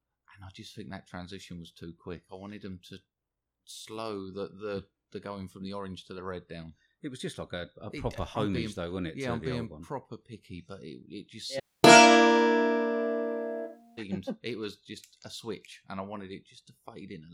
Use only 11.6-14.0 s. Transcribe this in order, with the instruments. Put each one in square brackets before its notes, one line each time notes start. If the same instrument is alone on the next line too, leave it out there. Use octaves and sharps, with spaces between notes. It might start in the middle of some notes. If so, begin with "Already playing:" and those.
[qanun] A#3 [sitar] D4 E4 A#4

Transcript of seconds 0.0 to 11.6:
and I just think that transition was too quick. I wanted them to slow the the, the going from the orange to the red down. It was just like a, a proper I'm homage, being- though, wasn't it? Yeah, I'm being one. proper picky, but it it just Yeah.